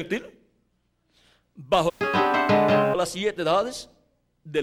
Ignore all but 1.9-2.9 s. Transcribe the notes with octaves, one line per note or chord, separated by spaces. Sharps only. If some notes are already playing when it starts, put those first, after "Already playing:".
C#4 G#4
B3 C4 D4 G4
C5 E5 F#5
D3 G#3 D4 B4
C#3 G#3 C4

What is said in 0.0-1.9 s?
gentil, bajo